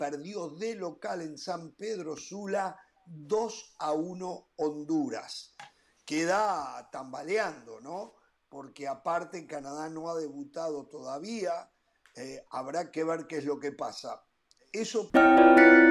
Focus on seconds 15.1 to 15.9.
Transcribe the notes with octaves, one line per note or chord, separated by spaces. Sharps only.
C4 E4 C#5 D#5 G5 F6
F4 B4 C#5 D5
C4 E4 F#6 A6 B6 C#7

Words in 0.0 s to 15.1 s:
perdió de local en San Pedro Sula 2 a 1 Honduras. Queda tambaleando, ¿no? Porque aparte Canadá no ha debutado todavía eh, habrá que ver qué es lo que pasa. Eso